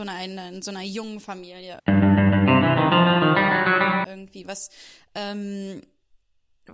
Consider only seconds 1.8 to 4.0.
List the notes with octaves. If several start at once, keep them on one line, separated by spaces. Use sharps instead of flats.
G2
G2
G2
G2
C3
E3
D#3
F3
F3
D#3
G3
F#3
F#3
G3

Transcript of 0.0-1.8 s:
so einer in so einer jungen Familie